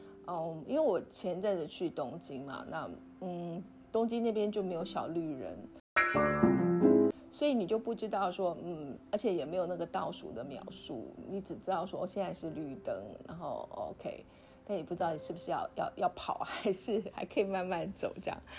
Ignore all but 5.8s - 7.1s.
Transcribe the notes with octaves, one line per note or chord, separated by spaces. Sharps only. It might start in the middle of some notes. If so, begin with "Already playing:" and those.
E6 F#6 G#6 A#6 C7 D7
D2 D5 D6
C2
F3
G#2 G#3 C4 D4 E4